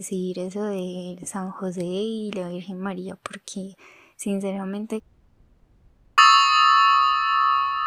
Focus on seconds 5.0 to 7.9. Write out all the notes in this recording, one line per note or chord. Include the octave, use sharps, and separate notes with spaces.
C#6 D#6 E6 A6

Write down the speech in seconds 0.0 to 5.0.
decir eso de San José y la Virgen María porque sinceramente